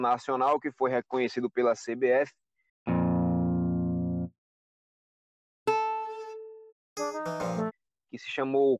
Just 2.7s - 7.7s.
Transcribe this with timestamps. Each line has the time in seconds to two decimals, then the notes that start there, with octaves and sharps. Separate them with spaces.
2.87 F2 A#2
5.67 A4
6.97 D4 G#4
7.13 D#4
7.26 E3
7.40 G2 A#2 F3
7.55 A3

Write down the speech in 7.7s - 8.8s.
que se chamou